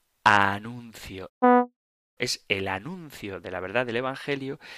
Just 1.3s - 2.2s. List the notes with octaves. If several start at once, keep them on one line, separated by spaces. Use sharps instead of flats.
B3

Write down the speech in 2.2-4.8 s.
Es el anuncio de la verdad del Evangelio